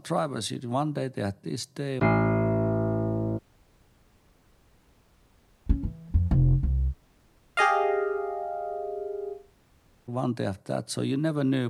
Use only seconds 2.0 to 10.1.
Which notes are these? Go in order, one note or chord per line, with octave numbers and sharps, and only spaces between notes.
A1 C7
C#4
E3
F2
F1
C2
G4 G#4 D#5 F5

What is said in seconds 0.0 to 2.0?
drivers, one day they had this day,